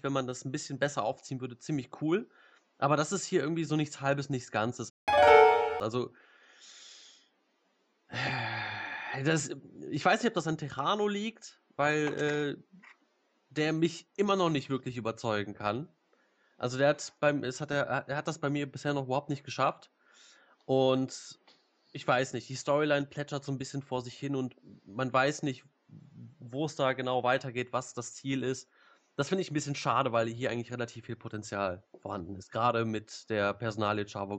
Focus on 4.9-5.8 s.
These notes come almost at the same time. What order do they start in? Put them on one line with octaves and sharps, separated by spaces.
G#5 D5 F#5 A#4 A4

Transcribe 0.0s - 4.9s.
wenn man das ein bisschen besser aufziehen würde, ziemlich cool. Aber das ist hier irgendwie so nichts Halbes, nichts Ganzes.